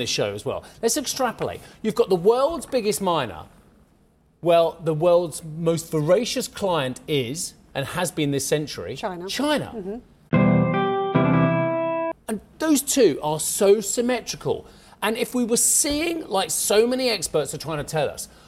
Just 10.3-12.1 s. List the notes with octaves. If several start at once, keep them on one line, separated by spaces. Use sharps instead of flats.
E2 B2 G3 C5
G4
E2 C3 E3 G3 E4
D4
E4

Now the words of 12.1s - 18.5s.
And those two are so symmetrical. And if we were seeing, like so many experts are trying to tell us,